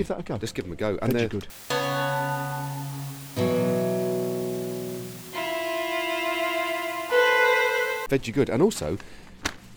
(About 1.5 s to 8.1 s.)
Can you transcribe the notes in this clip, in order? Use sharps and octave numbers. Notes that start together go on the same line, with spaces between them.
C#3 B3 C#5 A5
B2 E3 F#3
E4 F4
A4 B4 C5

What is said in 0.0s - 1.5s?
give that a go? Just give them a go. And Veggie they're good.